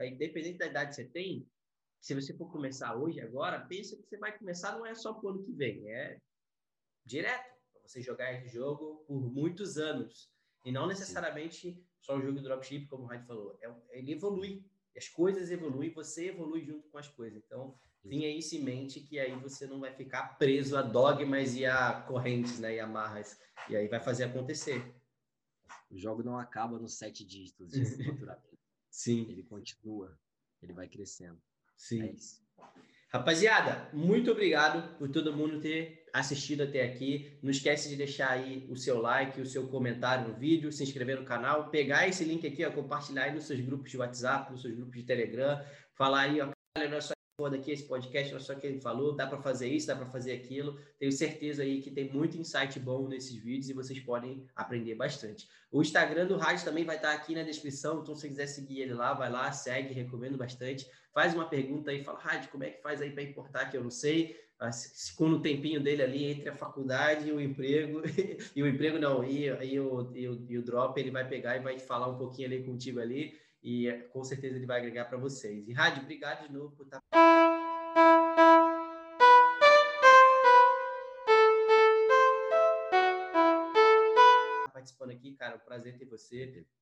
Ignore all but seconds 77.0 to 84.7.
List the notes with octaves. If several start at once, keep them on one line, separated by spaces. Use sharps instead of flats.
E4
E4
E4
B4
D5
C5
B4
A4
A4
C5
E5
F#4
E4
A4
B4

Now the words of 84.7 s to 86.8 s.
participando aqui, cara, um prazer ter você,